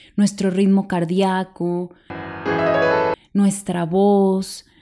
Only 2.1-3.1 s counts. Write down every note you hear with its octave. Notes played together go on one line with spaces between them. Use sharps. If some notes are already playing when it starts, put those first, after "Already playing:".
Already playing: G#1 F#2 E3 F#4
G#1 F#2 E3 G#4
E5
D#5
C#5
B4
A4